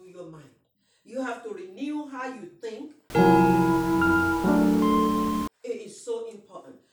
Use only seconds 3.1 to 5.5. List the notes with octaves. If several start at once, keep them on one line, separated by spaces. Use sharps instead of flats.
C3 F3 F#3 E4 A#4 G#5
F2 F6
F#3 A3 D4 A4
C6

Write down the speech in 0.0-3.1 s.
your mind. You have to renew how you think.